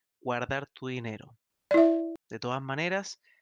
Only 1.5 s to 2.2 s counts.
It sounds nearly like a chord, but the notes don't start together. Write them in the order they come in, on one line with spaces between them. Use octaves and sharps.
D5 E4 E5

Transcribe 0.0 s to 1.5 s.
guardar tu dinero.